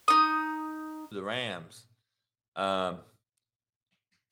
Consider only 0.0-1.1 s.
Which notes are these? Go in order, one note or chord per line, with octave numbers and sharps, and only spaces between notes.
D#4 D#6